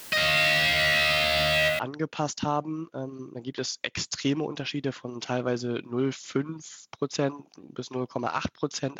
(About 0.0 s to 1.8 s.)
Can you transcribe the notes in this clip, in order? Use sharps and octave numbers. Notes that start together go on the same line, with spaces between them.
D#5 F5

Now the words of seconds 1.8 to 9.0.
angepasst haben. Ähm, dann gibt es extreme Unterschiede von teilweise 0,5 Prozent bis 0,8 Prozent.